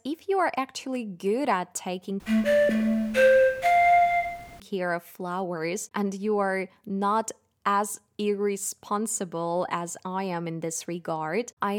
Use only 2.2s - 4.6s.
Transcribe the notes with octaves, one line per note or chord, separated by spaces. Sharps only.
A3
D5
A3
C5
F5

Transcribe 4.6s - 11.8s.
care of flowers and you are not as irresponsible as I am in this regard, I